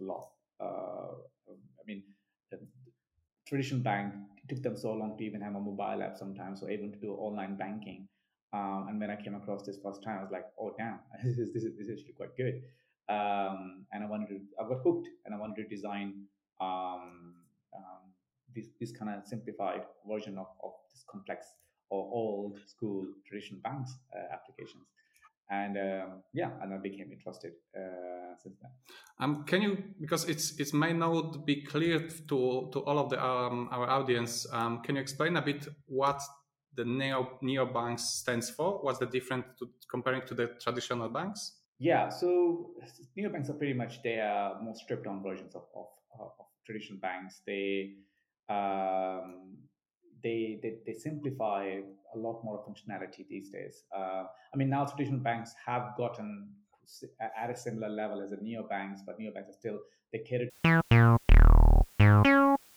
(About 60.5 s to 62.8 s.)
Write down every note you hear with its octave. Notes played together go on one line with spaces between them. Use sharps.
E3
A#2
D#1
G#2
C#4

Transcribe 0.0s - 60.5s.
lot. Uh, I mean, traditional bank took them so long to even have a mobile app sometimes, so even to do online banking. Um, and when I came across this first time, I was like, "Oh damn, this is this is, this is actually quite good." um, and I wanted to, I got hooked, and I wanted to design um, um, this this kind of simplified version of, of this complex or old school traditional banks uh, applications. and um, yeah, and I became interested uh, since then. Um, can you because it's it may not be clear to to all of the um, our audience. Can you explain a bit what the neo neo banks stands for? What's the difference to, comparing to the traditional banks? Yeah, so neobanks are pretty much they are more stripped down versions of of, of traditional banks. They um, they, they, they simplify a lot more functionality these days. Uh, I mean, now traditional banks have gotten at a similar level as the neobanks, but neobanks are still they cater